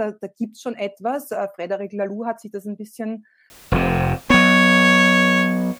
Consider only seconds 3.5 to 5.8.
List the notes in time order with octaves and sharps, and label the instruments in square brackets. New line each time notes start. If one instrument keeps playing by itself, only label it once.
[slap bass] F1 C3
[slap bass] F#3 B3 [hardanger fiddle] C#5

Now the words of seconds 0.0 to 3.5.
Da, da gibt es schon etwas. Äh, Frederic Laloux hat sich das ein bisschen